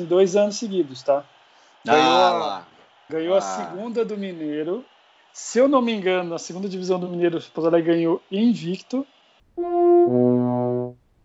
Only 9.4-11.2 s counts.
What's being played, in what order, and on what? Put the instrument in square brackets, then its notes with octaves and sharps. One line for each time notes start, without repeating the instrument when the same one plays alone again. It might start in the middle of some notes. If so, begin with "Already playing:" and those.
[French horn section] F4
B2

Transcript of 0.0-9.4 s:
em dois anos seguidos, tá? Ganhou, Ah, a- ganhou Ah. a segunda do Mineiro. Se eu não me engano, a segunda divisão do Mineiro, o Pouso Alegre ganhou invicto,